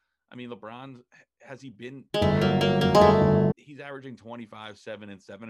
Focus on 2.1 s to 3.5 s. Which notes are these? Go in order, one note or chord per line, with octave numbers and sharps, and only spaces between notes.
G#3
G1 A3
F#3 A#3
F#3 A#3
F#2 A#3
G#3
G1 A3
G1